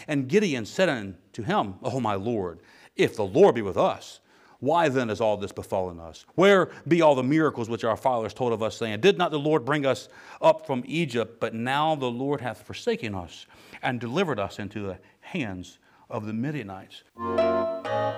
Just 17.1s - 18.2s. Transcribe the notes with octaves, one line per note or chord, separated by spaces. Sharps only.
F#2 A#3 F4
A#4 E5
A2 E3 A3 C#4 D#5